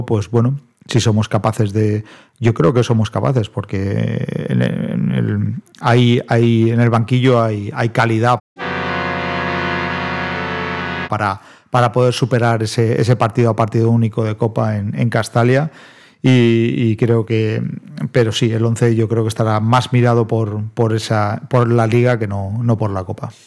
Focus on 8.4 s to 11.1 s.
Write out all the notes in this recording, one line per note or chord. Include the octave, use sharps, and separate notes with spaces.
F2 C#3 F#3 B3 G4
F4
F4
F4
F4
A4
G#4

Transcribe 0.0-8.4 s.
pues bueno, si somos capaces de... Yo creo que somos capaces porque en el, hay, hay, en el banquillo hay, calidad